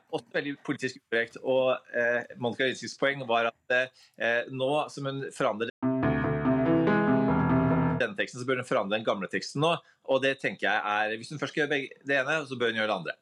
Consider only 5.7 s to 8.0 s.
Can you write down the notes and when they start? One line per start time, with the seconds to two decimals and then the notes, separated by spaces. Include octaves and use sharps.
5.83 C3
6.03 D2
6.24 D2
6.45 C3
6.66 E3
6.87 G#3
7.07 C3
7.28 E1
7.49 C3
7.70 E1